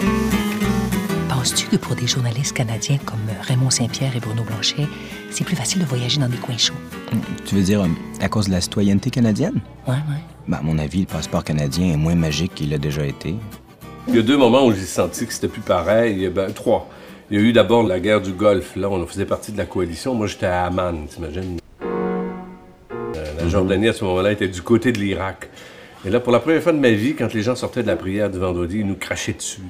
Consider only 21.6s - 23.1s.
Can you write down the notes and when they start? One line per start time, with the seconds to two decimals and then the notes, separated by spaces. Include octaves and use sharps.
21.81 D#3 F#3 A#3 C#4 F4 G#4
22.90 B2 A#3 F4 G#4